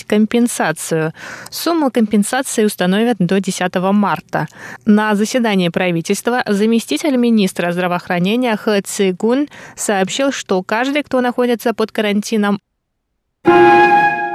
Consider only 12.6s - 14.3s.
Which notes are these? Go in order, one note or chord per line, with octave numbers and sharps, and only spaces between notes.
F4 G#5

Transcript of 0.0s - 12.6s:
компенсацию. Сумму компенсации установят до 10 марта. На заседании правительства заместитель министра здравоохранения Хэ Цигун сообщил, что каждый, кто находится под карантином,